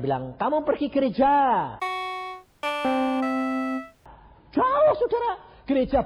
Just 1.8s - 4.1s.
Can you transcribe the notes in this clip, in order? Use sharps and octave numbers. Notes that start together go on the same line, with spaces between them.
F#4
D4
C4
E5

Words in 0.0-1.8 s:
bilang, kamu pergi gereja.